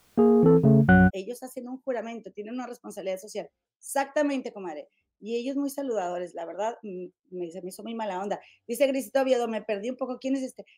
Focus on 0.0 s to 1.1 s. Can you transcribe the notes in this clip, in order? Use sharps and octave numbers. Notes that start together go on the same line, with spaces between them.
A#3 G#4
E3 C4 A4
C#3 A3
A#1 F#2 F#3 F#5 F#6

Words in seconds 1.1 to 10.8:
Ellos hacen un juramento, tienen una responsabilidad social. Exactamente, comadre y ellos muy saludadores, la verdad, mm, me, se me hizo muy mala onda. Dice Grisito Oviedo, me perdí un poco, ¿quién es este?